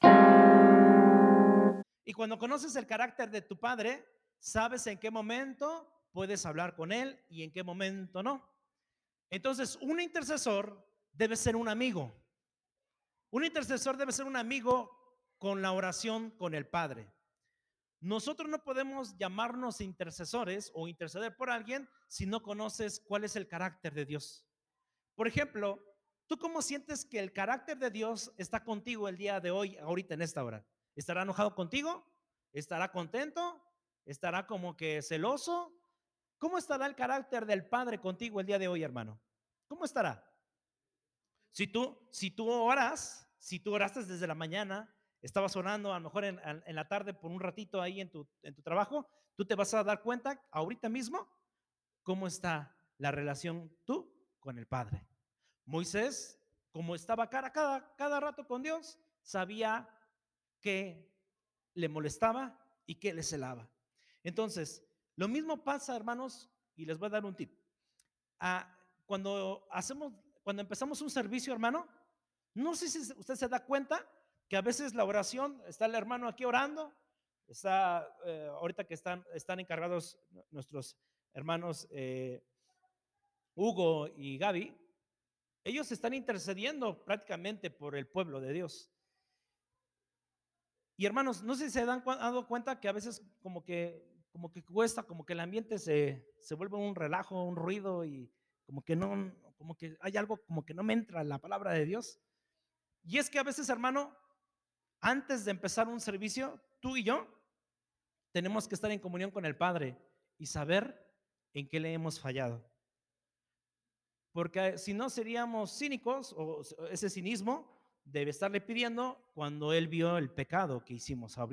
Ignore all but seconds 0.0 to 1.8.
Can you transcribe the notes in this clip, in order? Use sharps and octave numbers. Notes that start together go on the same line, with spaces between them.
G3 G#3 C4 F4